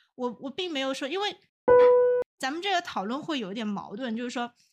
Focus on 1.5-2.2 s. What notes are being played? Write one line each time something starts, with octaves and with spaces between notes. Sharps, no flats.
B4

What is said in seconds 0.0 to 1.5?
我我并没有说，因为